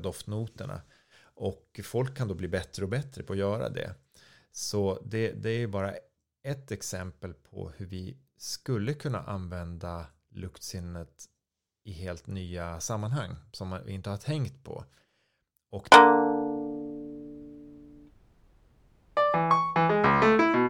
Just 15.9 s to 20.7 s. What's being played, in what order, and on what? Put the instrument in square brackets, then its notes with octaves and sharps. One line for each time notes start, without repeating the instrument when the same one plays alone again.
[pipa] D3 A#3
[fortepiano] D5
E3
C#6
E3
G#3
C#2
A3
E4
B2